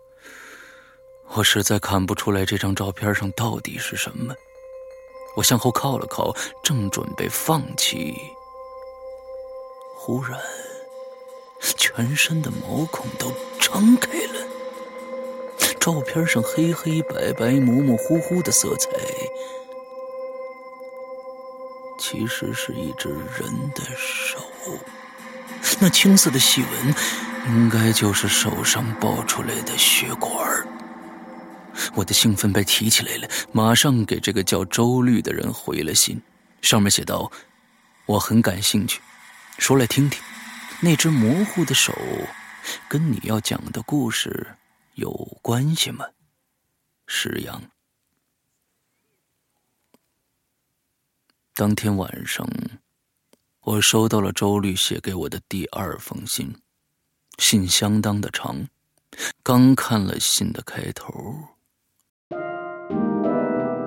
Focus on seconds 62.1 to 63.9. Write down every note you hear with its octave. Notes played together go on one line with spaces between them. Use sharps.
F4 D#5 F5
E3 G#3 A#3 D#4 G4
A3 B3 D#4 B4 D5 E5
C3 G4